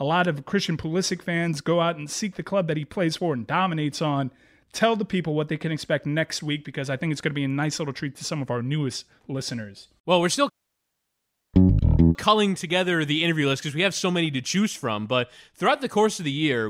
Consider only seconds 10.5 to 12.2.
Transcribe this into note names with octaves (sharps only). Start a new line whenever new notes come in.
F#2
G#1
D#1
E2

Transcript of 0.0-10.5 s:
lot of Christian Pulisic fans go out and seek the club that he plays for and dominates on. Tell the people what they can expect next week because I think it's going to be a nice little treat to some of our newest listeners. Well, we're still